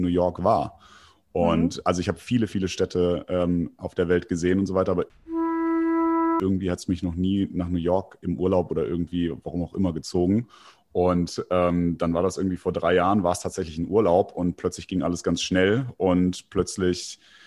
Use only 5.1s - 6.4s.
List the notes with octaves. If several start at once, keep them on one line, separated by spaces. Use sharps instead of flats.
E4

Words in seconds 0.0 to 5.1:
New York war. Und mhm. also ich habe viele, viele Städte ähm, auf der Welt gesehen und so weiter, aber